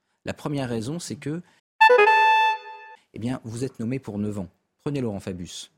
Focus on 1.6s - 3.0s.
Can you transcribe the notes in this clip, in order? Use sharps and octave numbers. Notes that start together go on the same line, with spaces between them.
A5
B4
G#4
A5